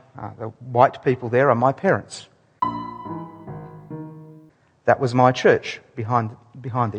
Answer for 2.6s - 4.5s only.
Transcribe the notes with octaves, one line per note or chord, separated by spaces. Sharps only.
A#1 B5
G#2 E3
G#1
D#3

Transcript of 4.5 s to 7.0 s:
That was my church behind, behind there.